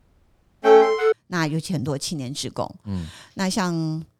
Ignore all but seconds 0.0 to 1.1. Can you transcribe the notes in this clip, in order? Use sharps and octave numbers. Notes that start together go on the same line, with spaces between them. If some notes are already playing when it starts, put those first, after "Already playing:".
A3 C#4 A4 G5
C6
A4 F#5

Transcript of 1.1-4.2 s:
那尤其很多青年职工，嗯，那像。